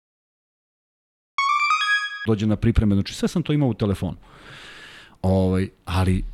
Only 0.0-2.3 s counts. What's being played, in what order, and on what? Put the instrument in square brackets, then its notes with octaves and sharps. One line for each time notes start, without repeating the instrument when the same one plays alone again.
[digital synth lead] C#6
D6
D7
D#6
G#6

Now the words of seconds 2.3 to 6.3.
dođe na pripreme, znači sve sam to imao u telefonu. Ovaj, ali,